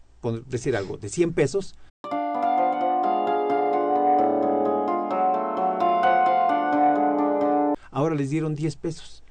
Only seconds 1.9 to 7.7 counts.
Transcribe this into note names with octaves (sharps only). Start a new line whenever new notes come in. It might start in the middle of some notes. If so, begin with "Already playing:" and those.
D5
D4 F5
B3
F5
F3
F#5
F3
G#3 F5
G#3 F5
D3 F5
F4 F#5
B3
A2
G#3
G#3
F4
F#3
A3
F#3
F4 F5
F3 F#5
F3 F5
D4 F#5
D3
G#3
D4
D3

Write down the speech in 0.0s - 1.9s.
por decir algo, de 100 pesos,